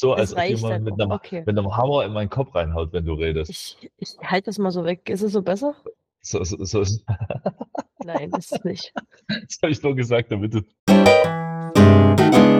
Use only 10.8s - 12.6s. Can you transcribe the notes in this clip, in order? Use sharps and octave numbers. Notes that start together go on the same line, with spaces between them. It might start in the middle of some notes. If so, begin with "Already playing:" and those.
G3 D4 E4 C5 C#5
A#4 B4 C#5 D#5 G5
E3
G2 C3 G#3 D4
D#3 A3 F#4
C#3 G#3 B3 D4 E4 F#5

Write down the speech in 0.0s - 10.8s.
so, als ob jemand mit einem, Okay. mit einem Hammer in meinen Kopf reinhaut, wenn du redest. Ich, ich halte das mal so weg. Ist es so besser? So, so, so, Nein, ist es nicht. das habe ich nur gesagt, damit du